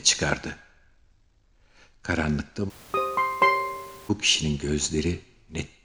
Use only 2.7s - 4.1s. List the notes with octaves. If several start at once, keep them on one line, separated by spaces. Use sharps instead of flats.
G4 C5 D#6
C6
G4 A#4 C#5 C6